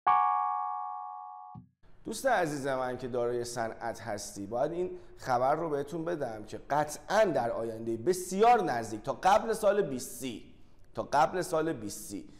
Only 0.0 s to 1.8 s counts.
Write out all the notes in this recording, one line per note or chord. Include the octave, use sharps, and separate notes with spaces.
F#5 G#5 A#5 C#6 D6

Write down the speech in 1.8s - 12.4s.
دوست عزیز من که دارای صنعت هستی باید این خبر رو بهتون بدم که قطعا در آینده بسیار نزدیک تا قبل سال 20 تا قبل سال 20